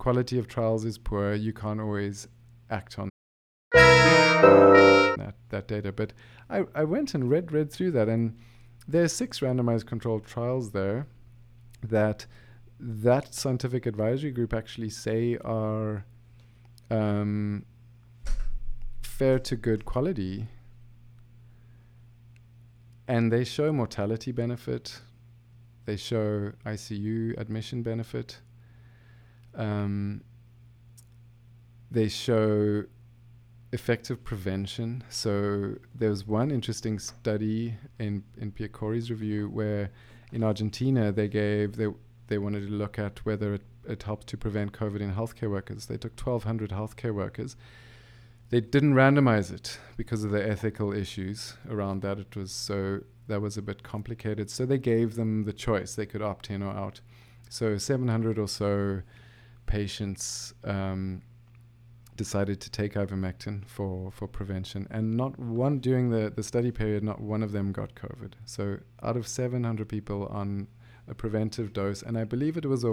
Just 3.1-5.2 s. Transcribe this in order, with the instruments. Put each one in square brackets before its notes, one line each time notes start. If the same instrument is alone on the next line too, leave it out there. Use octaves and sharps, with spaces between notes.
[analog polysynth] C2 E5 G#6 [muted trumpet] A#4 [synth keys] B4
[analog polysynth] E3 D#4
[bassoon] G2 [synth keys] C5 E6
[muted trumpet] A#4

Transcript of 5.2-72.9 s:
that that data. But I I went and read read through that, and there are six randomized controlled trials there that that scientific advisory group actually say are um, fair to good quality and they show mortality benefit they show icu admission benefit um, they show effective prevention so there was one interesting study in in Pierre Kory's review where in Argentina they gave they they wanted to look at whether it, it helped to prevent COVID in healthcare workers. They took 1,200 healthcare workers. They didn't randomize it because of the ethical issues around that. It was so that was a bit complicated. So they gave them the choice; they could opt in or out. So 700 or so patients um, decided to take ivermectin for, for prevention, and not one during the, the study period, not one of them got COVID. So out of 700 people on a preventive dose, and I believe it was a